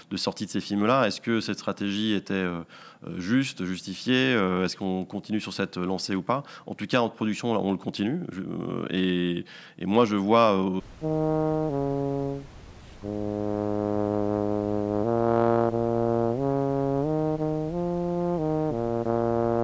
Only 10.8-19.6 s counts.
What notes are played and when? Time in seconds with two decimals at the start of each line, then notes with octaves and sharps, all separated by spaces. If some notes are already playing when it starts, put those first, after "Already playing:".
11.03 D#3
11.70 C#3
13.04 G#2
15.04 A#2
15.72 A#2
16.38 C#3
17.05 D#3
17.39 D#3
17.72 F3
18.38 D#3
18.72 A#2
19.06 A#2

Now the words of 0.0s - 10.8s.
sortie de ces films-là. Est-ce que cette stratégie était juste, justifiée Est-ce qu'on continue sur cette lancée ou pas? En tout cas, en production, on le continue. et, moi, je vois